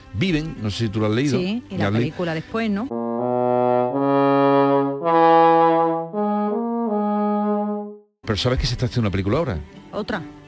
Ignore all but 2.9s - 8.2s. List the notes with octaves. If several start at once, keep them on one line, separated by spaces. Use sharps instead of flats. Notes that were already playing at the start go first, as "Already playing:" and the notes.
Already playing: A#2
B2
C#3
E3
G#3
A#3
G#3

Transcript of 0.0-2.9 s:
Viven, no sé si tú lo has leído. Sí, y la película después, ¿no?